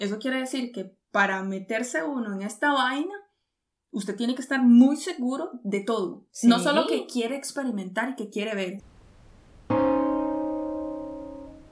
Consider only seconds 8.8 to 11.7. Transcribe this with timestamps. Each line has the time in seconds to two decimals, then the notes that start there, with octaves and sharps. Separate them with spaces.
9.70 C#4 D#4 C5